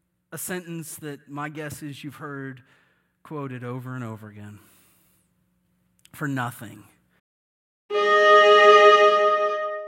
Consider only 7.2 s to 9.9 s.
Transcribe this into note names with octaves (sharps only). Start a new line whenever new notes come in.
G#4 D#5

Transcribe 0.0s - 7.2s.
a sentence that my guess is you've heard quoted over and over again For nothing